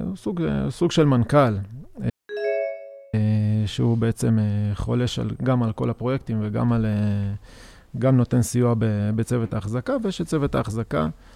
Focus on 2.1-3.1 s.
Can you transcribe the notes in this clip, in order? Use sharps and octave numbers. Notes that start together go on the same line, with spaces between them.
G#4
E5
C#5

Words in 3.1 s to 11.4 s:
שהוא בעצם חולש על, גם על כל הפרויקטים וגם על... גם נותן סיוע בצוות ההחזקה, ויש את צוות ההחזקה,